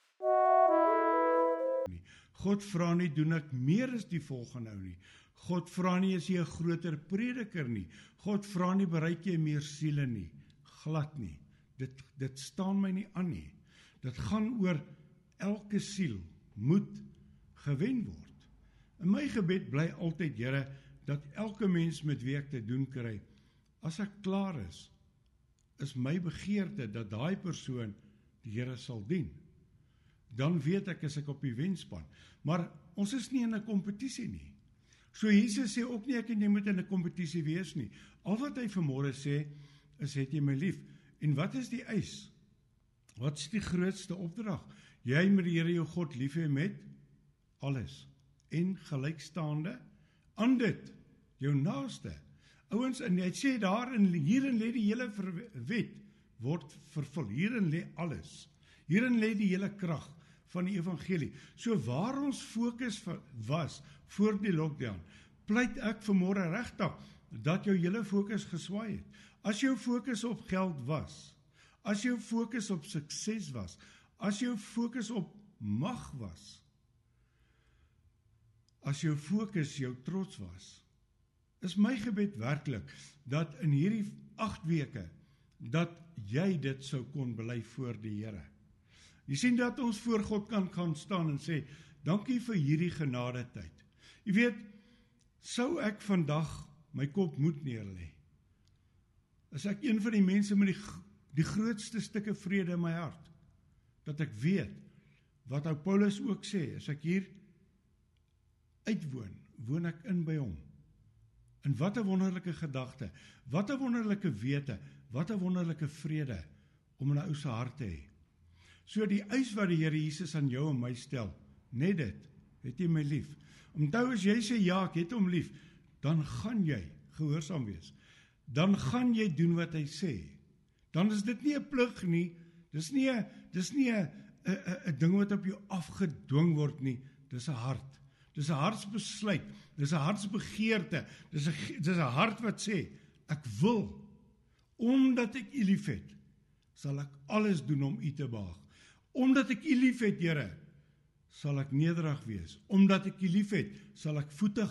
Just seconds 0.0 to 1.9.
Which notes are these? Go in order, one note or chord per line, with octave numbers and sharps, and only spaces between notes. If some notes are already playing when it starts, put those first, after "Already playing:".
F#4 D#5
E5
E4 D#5
G#4
A4
B4
C5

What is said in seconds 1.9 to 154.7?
nie. God vra nie doen ek meer as die volgende ou nie. God vra nie is jy 'n groter prediker nie. God vra nie bereik jy meer siele nie. Glad nie. Dit dit staan my nie aan nie. Dit gaan oor elke siel moet gewen word. In my gebed bly altyd Here dat elke mens met wie ek te doen kry as ek klaar is is my begeerte dat daai persoon die Here sal dien. Dan weet ek as ek op die wenspan. Maar ons is nie in 'n kompetisie nie. So Jesus sê ook nie ek en jy moet in 'n kompetisie wees nie. Al wat hy vanmôre sê is het jy my lief? En wat is die eis? Wat is die grootste opdrag? Jy moet die Here jou God lief hê met alles en gelykstaande aan dit jou naaste. Ouens, en hy sê daar in hierin lê die hele wet word vervul. Hierin lê alles. Hierin lê die hele krag van die evangelie. So waar ons fokus was voor die lockdown, pleit ek vanmôre regtig dat jou hele fokus geswaai het. As jou fokus op geld was, as jou fokus op sukses was, as jou fokus op mag was, as jou fokus jou trots was, is my gebed werklik dat in hierdie 8 weke dat jy dit sou kon bely voor die Here. Jy sien dat ons voor God kan gaan staan en sê, "Dankie vir hierdie genade tyd." Jy weet, sou ek vandag my kop moet neerlê. Is ek een van die mense met die die grootste stukke vrede in my hart dat ek weet wat ou Paulus ook sê, as ek hier uitwoon, woon ek in by hom. En wat 'n wonderlike gedagte, wat 'n wonderlike wete, Wat 'n wonderlike vrede om in 'n ou se hart te hê. So die eis wat die Here Jesus aan jou en my stel, net dit, het jy my lief. Onthou as jy sê ja, ek het hom lief, dan gaan jy gehoorsaam wees. Dan gaan jy doen wat hy sê. Dan is dit nie 'n plig nie. Dis nie 'n dis nie 'n 'n 'n ding wat op jou afgedwing word nie. Dis 'n hart. Dis 'n hartsbesluit. Dis 'n hartsbegeerte. Dis 'n dis 'n hart wat sê ek wil Omdat ek U liefhet, sal ek alles doen om U te behaag. Omdat ek U liefhet, Here, sal ek nederig wees. Omdat ek U liefhet, sal ek voete